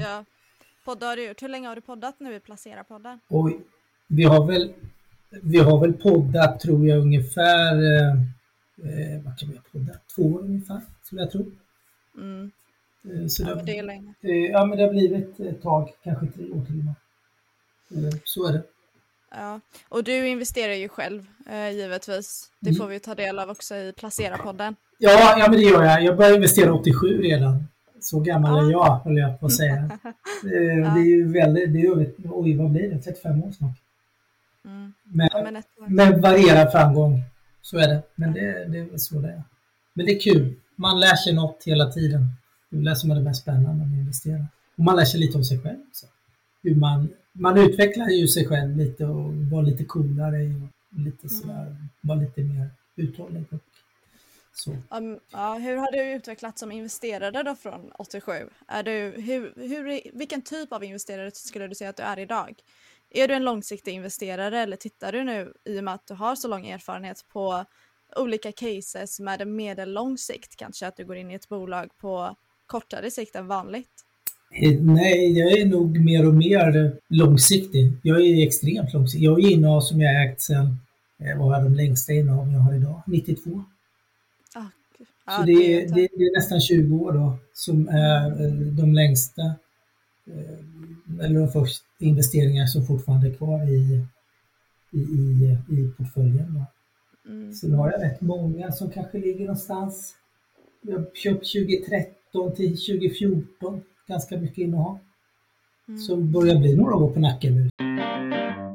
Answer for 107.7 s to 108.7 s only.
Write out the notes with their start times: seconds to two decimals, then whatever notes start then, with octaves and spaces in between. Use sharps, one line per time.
107.80 C3
107.97 G3 A#3 D4
108.15 C3
108.32 G3 A#3 D4
108.49 G2